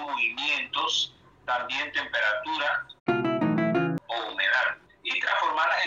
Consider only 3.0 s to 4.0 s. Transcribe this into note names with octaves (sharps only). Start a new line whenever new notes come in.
C#2 B2 F4
E4
B1 A2 E3 D#4
E4
C#3 E3 F4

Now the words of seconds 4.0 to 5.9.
o humedad y transformarlas